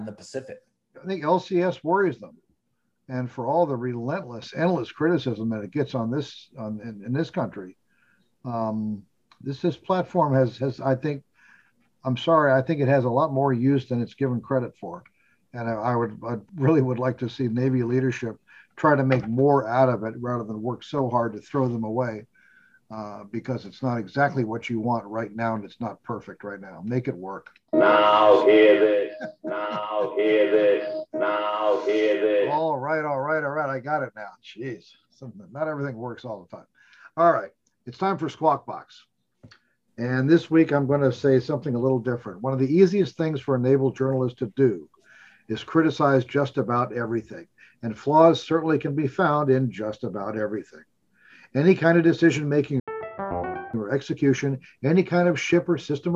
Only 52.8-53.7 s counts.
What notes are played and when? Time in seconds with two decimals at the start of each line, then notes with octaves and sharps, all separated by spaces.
52.88 A4
53.03 E5
53.19 G3
53.31 F2
53.44 F#4
53.55 G5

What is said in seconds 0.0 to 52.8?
the Pacific. I think LCS worries them. And for all the relentless, endless criticism that it gets on this on, in, in this country, um, this this platform has has I think I'm sorry I think it has a lot more use than it's given credit for, and I, I would I really would like to see Navy leadership try to make more out of it rather than work so hard to throw them away uh, because it's not exactly what you want right now and it's not perfect right now. Make it work. Now hear this. Now hear this. Now hear this. All right, all right, all right. I got it now. Jeez, something. Not everything works all the time. All right, it's time for Squawk Box. And this week I'm going to say something a little different. One of the easiest things for a naval journalist to do is criticize just about everything and flaws certainly can be found in just about everything. Any kind of decision making